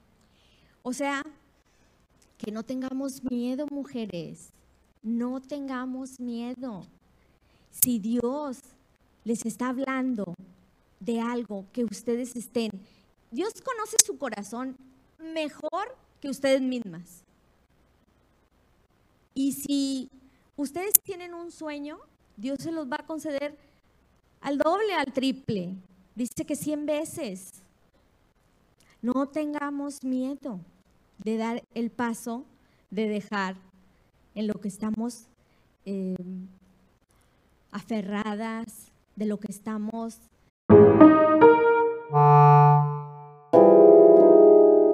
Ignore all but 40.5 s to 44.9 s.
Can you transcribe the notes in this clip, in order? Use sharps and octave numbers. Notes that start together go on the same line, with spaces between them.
A1 G#3
D#4
A#4
D3
E3 F3 G3 G#4
D#4 G#4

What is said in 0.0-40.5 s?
O sea, que no tengamos miedo, mujeres. No tengamos miedo. Si Dios les está hablando de algo que ustedes estén, Dios conoce su corazón mejor que ustedes mismas. Y si ustedes tienen un sueño, Dios se los va a conceder al doble, al triple. Dice que 100 veces. No tengamos miedo de dar el paso de dejar en lo que estamos em, aferradas, de lo que estamos...